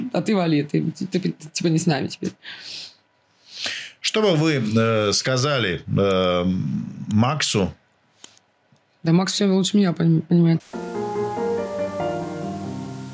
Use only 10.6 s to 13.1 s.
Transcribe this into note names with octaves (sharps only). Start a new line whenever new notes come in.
F3 A#3 F4
A#2 G#3 G#4
A#2 G#3 G#4
G2 A#3 A#4
G2 D4 D5
G2 D4 D5
D#3 F4 F5
D#3
G2
C3
C3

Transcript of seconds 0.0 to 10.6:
а ты вали, ты, ты- ты типа не с нами теперь. Что бы вы э, сказали э, Максу Да Макс все лучше меня поним- понимает.